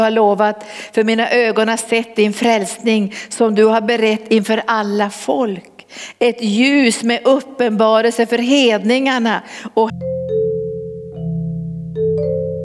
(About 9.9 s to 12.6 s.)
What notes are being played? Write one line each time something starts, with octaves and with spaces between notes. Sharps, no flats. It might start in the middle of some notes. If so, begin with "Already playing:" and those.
Already playing: F2 C3 F3
C5
D2 C3 E3 A4
D2 C3 E3
G2 E3 A4
D5
C5